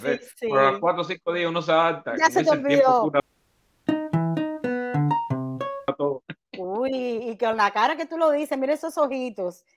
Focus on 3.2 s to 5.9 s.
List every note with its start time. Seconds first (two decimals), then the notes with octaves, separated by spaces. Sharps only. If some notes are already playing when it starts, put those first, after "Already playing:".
3.89 D#4
4.13 E3
4.37 D#4
4.64 B3
4.94 D3
5.11 A#5
5.30 C3
5.61 C#5